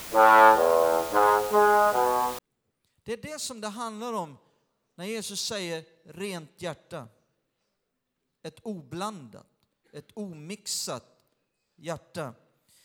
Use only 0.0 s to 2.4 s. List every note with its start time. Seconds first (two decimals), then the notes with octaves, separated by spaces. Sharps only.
0.13 A2
0.57 E2
1.12 G#2
1.52 G#3
1.92 B2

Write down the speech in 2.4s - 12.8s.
Det är det som det handlar om när Jesus säger rent hjärta. Ett oblandat, ett omixat hjärta.